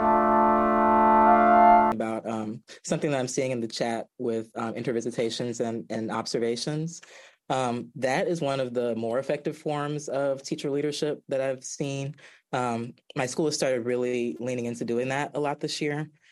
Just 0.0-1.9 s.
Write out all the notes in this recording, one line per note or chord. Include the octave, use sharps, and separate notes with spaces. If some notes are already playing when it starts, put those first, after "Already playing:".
Already playing: A3 D4 F4
F5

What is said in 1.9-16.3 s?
about um, something that I'm seeing in the chat with um, intervisitations and, and observations. Um, that is one of the more effective forms of teacher leadership that I've seen. Um, my school has started really leaning into doing that a lot this year.